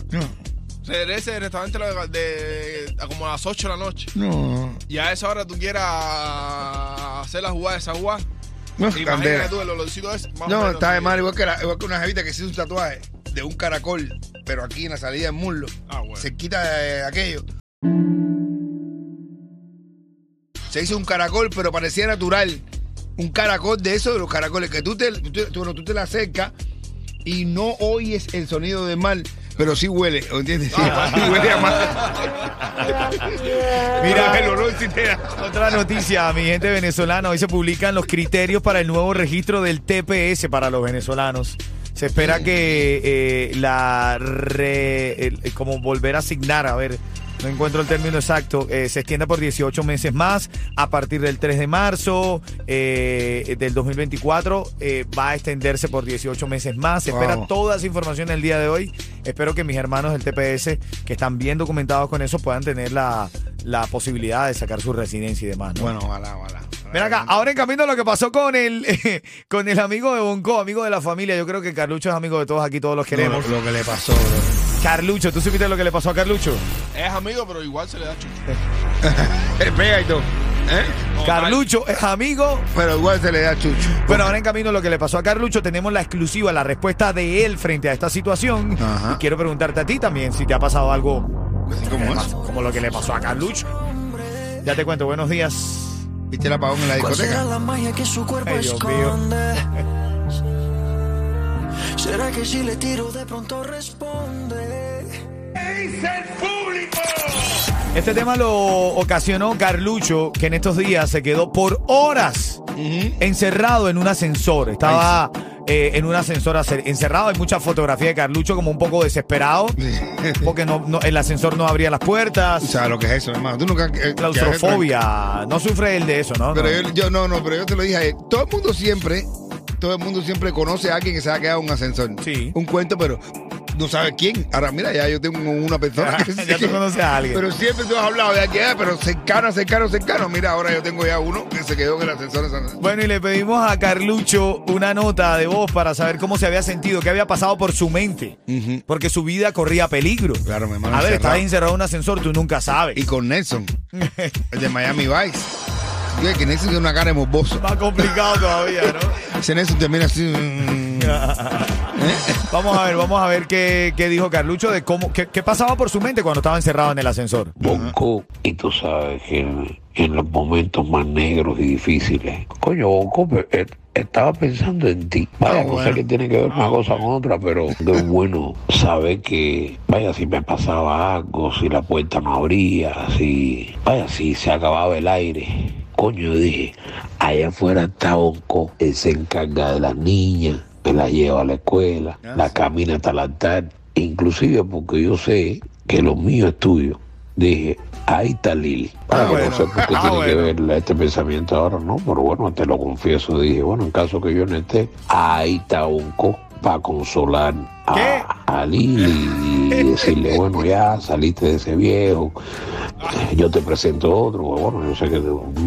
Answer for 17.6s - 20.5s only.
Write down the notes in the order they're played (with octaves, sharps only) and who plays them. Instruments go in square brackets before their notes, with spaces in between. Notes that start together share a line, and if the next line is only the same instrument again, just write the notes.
[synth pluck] E3 F3 C#4 D4 E4